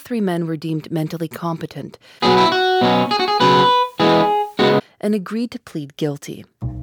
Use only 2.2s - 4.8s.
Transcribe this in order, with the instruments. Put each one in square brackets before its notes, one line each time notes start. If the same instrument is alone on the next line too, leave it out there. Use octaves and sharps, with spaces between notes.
[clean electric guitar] B2 F#3 B3 G#4
E4
F#4
B2 F#3 C#4
G#4
F#4
G#4
C#3 F#3 B3 B4
E3 G#3 B3 G#4
C#3 G#3 B3 F#4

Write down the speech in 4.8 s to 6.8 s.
and agreed to plead guilty.